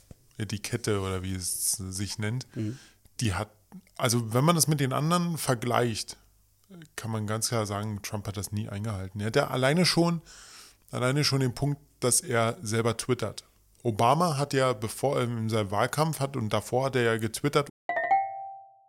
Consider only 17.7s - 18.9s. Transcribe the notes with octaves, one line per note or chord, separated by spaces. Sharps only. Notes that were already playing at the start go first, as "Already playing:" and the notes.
F5
E5
F5
G5